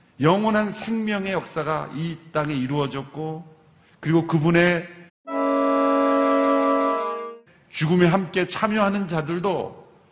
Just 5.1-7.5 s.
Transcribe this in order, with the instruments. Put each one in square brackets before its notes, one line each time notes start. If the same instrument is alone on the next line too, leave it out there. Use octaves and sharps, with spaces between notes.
[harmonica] G#3 A#3 E4 [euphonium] C#4 [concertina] E5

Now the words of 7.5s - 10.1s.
죽음에 함께 참여하는 자들도